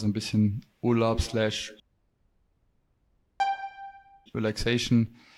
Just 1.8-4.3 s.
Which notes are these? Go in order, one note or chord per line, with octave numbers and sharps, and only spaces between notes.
G5